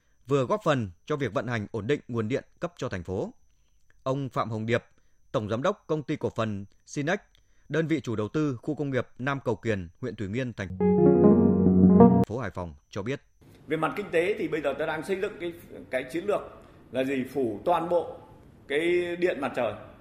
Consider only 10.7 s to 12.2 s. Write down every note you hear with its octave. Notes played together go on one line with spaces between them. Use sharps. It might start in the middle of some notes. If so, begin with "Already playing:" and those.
Already playing: F#2
F#3 G#4
D#3 F4
C#4
F#2 B3
G#3
F#2 A#3
F#2
F#2
F#2
G#3
B2 A#3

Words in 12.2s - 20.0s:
phố Hải Phòng cho biết. Về mặt kinh tế thì bây giờ ta đang xây dựng cái cái chiến lược là gì phủ toàn bộ cái điện mặt trời